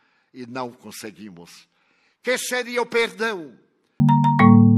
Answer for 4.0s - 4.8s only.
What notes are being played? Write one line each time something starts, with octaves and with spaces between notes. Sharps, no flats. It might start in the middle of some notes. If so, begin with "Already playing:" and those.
Already playing: D3 G3 A#3
A#5
A#5
A2 G3 A#3 C#6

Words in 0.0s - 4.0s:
e não conseguimos. Que seria o perdão?